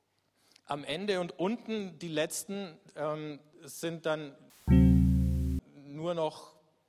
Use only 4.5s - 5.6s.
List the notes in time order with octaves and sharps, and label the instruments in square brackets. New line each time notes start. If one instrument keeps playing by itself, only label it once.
[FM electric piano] D2 C3 F#3 C4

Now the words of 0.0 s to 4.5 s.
am Ende und unten die letzten ähm, sind dann